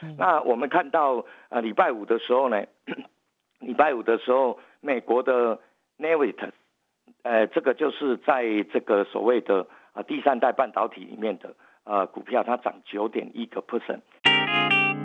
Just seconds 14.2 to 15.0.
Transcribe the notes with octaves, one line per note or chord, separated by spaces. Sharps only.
D3 G#3 C4 G4 A#4
F4 G#4
G4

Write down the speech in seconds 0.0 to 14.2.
那我们看到呃礼拜五的时候呢，礼拜五的时候美国的 Navitas 呃，这个就是在这个所谓的啊第三代半导体里面的呃股票，它涨九点一个 percent，